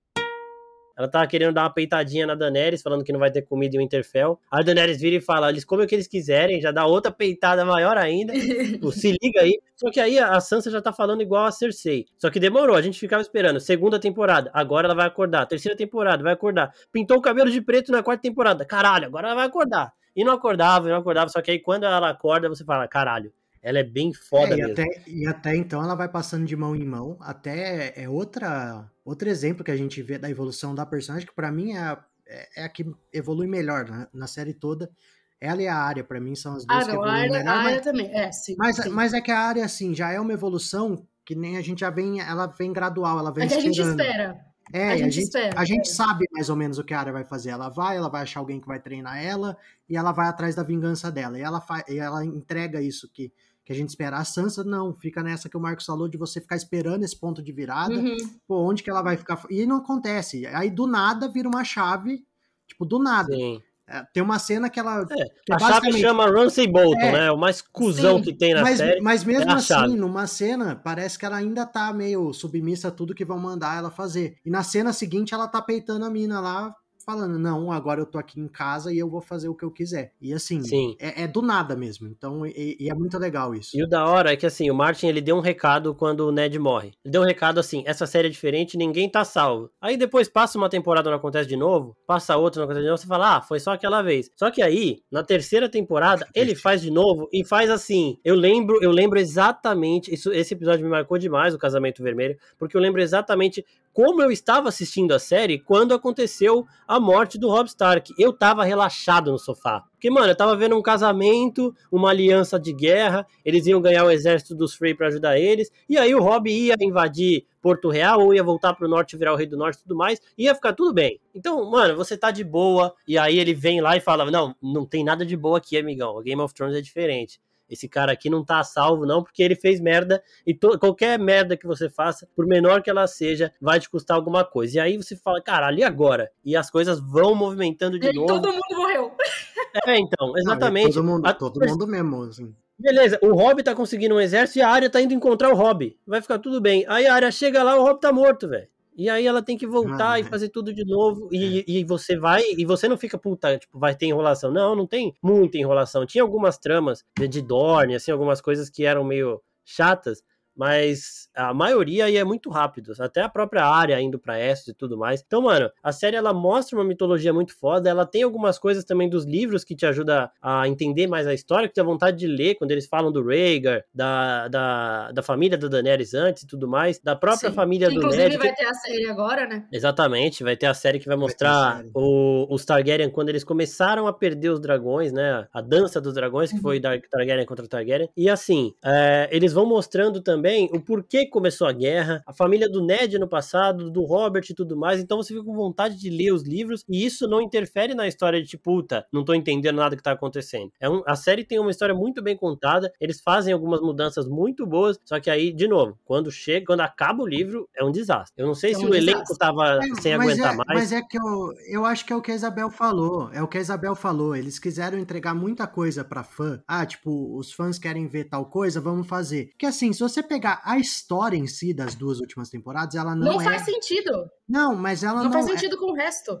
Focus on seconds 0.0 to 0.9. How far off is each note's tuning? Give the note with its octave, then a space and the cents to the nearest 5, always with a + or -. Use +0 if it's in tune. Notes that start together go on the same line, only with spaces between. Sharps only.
A#4 +20 A#5 +0